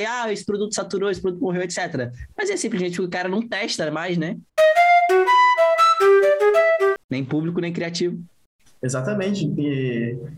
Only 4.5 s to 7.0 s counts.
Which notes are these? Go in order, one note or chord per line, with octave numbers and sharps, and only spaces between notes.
D#5
F5
F#4
B5
E5
E6
G4
D5
G#4
E5
G4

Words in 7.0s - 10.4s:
Nem público, nem criativo. Exatamente. E,